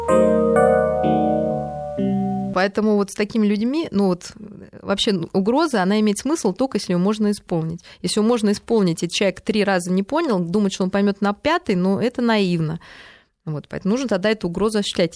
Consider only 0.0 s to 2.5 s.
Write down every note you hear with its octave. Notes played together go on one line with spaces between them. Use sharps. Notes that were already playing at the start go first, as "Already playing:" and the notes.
Already playing: D#2 A#4
D#3 F#3 A3 C5 D#5
D#2 D5 F#5
D#3 F#3 A3
D2
C3 G3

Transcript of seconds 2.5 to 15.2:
поэтому вот с такими людьми, ну вот вообще угроза, она имеет смысл только если ее можно исполнить. Если ее можно исполнить, и человек три раза не понял, думать, что он поймет на пятый, ну это наивно. Вот, поэтому нужно тогда эту угрозу осуществлять.